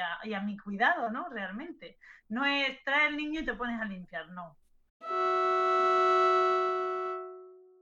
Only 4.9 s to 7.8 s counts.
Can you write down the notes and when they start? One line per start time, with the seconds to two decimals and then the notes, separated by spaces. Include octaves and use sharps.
5.06 F#4 E5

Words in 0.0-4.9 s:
y, a, mi cuidado, ¿no? Realmente. No es traer el niño y te pones a limpiar, no.